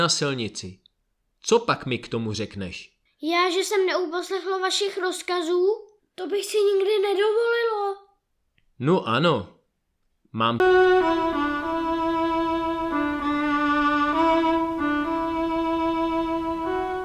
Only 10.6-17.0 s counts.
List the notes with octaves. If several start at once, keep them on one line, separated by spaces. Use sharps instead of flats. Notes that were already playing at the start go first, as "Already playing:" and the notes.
Already playing: F#4
E4
D4
E4
D4
D4
E4
D4
E4
F#4